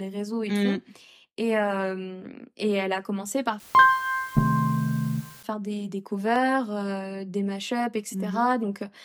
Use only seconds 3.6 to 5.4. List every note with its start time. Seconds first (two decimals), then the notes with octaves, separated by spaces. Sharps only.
3.75 C6 G6
4.37 C3 D#3 A3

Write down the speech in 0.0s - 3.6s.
les réseaux et Mm. tout. Et, euh, et elle a commencé par